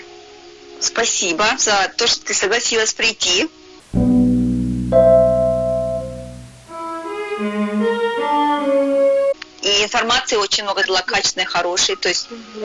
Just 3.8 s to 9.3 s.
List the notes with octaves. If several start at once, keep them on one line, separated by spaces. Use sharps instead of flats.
B1 G3 B3
C5 E5
E4
G#4
G#3
A#4
D4
C#4
C#5